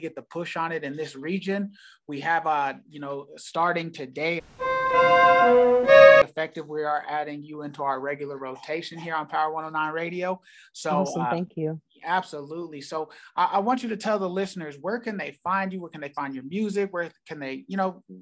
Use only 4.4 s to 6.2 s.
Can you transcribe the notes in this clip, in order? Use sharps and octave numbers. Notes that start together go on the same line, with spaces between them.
C5
C5 F5
B3
C#5 D#5